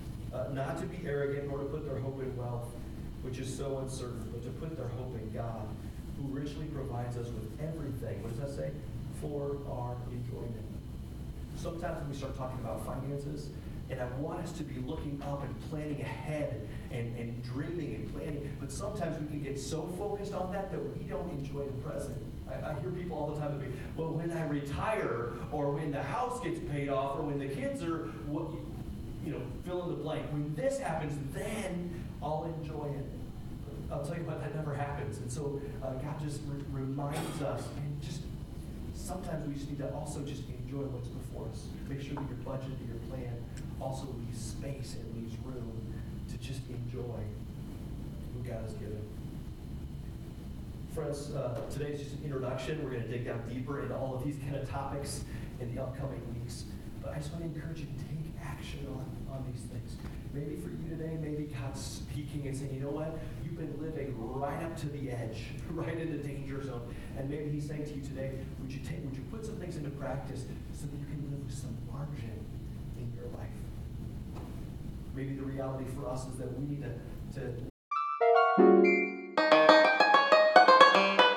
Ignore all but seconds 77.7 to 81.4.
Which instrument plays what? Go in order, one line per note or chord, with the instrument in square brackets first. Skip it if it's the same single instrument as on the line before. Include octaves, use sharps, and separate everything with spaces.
[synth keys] D6 E6
A#4 E5 F5
F#5 C#6 F6
G3 A#3 C#4 F4 F#4 G#4
C7 D7
[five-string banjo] D#4
D#3
D#4
G5
G#5
C#5
D#5
F#5
C5
C#5
G3
B4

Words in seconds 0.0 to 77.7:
uh, not to be arrogant nor to put their hope in wealth, which is so uncertain, but to put their hope in God, who richly provides us with everything. What does that say? For our enjoyment. Sometimes when we start talking about finances, and I want us to be looking up and planning ahead and, and dreaming and planning, but sometimes we can get so focused on that that we don't enjoy the present. I, I hear people all the time that be, well, when I retire, or when the house gets paid off, or when the kids are, what, you know, fill in the blank. When this happens, then I'll enjoy it. I'll tell you what, that never happens. And so uh, God just re- reminds us, and just sometimes we just need to also just enjoy what's before us. Make sure that your budget, and your plan also leaves space and leaves room to just enjoy who God has given. Friends, uh, today is just an introduction. We're going to dig down deeper into all of these kind of topics in the upcoming weeks. But I just want to encourage you to take action on, on these things. Maybe for you today, maybe God's speaking and saying, you know what? You've been living right up to the edge, right in the danger zone. And maybe He's saying to you today, would you take, would you put some things into practice so that you can live with some margin? Maybe the reality for us is that we need to, to